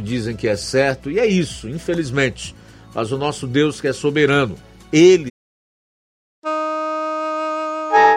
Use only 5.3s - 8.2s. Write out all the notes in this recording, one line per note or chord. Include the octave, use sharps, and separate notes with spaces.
D#4
A4 G#5 A#5